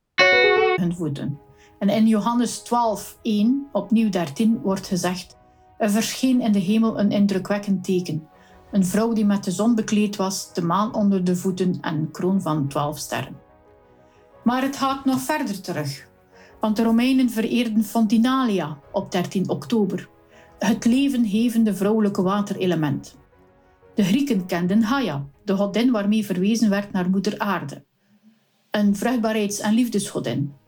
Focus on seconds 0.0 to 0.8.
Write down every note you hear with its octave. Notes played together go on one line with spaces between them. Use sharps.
F#4 C#5
B4
G#4
A4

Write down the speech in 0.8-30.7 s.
hun voeten. En in Johannes 12, 1, opnieuw 13, wordt gezegd: Er verscheen in de hemel een indrukwekkend teken. Een vrouw die met de zon bekleed was, de maan onder de voeten en een kroon van twaalf sterren. Maar het gaat nog verder terug, want de Romeinen vereerden Fontinalia op 13 oktober, het levenhevende vrouwelijke waterelement. De Grieken kenden Gaia, de godin waarmee verwezen werd naar moeder aarde. Een vruchtbaarheids- en liefdesgodin.